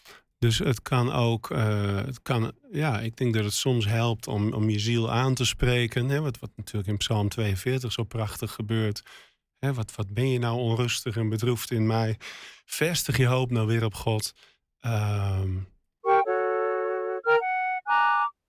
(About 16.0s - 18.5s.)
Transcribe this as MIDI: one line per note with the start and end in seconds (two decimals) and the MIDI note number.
16.05 16.19 67
16.05 16.19 70
16.05 16.19 79
16.05 16.19 85
16.26 17.18 66
16.26 17.18 69
16.26 17.18 73
17.25 17.35 70
17.25 17.35 79
17.25 17.35 82
17.25 17.35 89
17.39 17.78 78
17.87 18.23 80
17.87 18.23 82
17.87 18.23 86
17.87 18.23 90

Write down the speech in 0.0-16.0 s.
Dus het kan ook, eh, het kan, ja, ik denk dat het soms helpt om, om je ziel aan te spreken. Hè? Wat, wat natuurlijk in Psalm 42 zo prachtig gebeurt. Hè? Wat, wat ben je nou onrustig en bedroefd in mij? Vestig je hoop nou weer op God. Ehm,